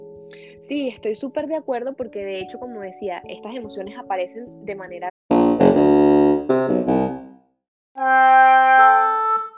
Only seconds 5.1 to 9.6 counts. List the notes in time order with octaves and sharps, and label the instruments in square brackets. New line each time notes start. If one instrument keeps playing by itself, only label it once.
[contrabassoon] A#1
F#1
D2
C3
B1
C2
[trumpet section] C4 G5
[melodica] A4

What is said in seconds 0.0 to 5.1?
Sí, estoy súper de acuerdo porque de hecho, como decía, estas emociones aparecen de manera